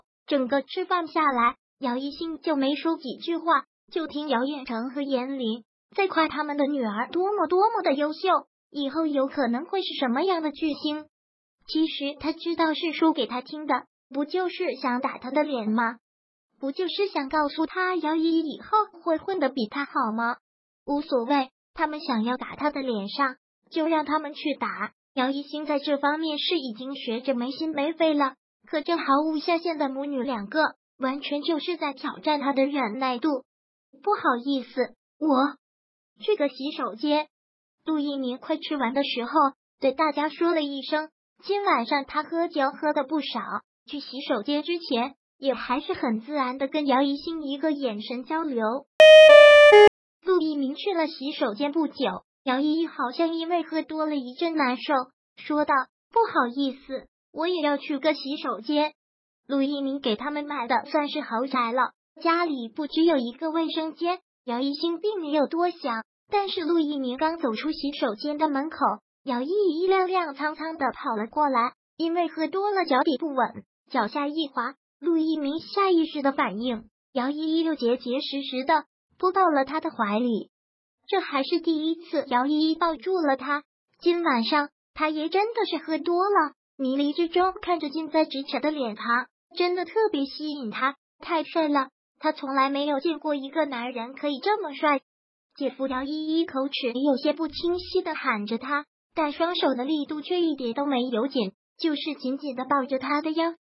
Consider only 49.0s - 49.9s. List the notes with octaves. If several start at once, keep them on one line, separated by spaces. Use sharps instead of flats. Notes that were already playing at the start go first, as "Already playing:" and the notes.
Already playing: D#5
D5
G#4